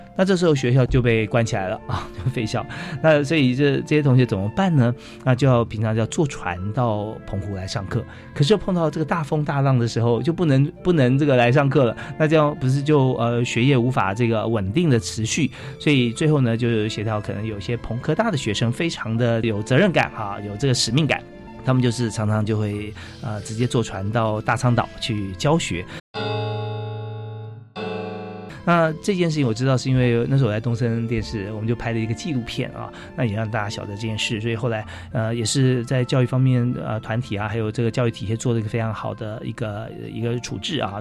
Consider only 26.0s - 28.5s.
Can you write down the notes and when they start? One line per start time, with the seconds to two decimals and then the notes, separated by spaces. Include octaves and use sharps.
26.14 A2 G#3 C#4 F#4
27.76 G#2 F#3 A3